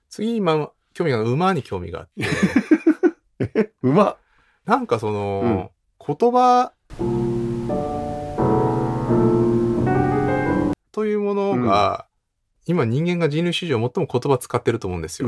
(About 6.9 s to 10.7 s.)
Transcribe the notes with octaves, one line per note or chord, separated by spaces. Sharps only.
C2 A#2 F3
F#1 F#2 D3 D5
E1 E2 C#3 F#3 A3
B1 A#2 F3 A3
G1 F2 C3
F#4
G4
G#4
C5
G1 F#2 C#3 E3 B4